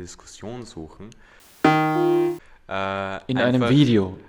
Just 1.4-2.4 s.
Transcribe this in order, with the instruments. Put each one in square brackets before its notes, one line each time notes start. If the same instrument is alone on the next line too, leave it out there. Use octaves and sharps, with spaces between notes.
[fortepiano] D#3
[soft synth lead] F4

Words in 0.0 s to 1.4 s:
Diskussion suchen.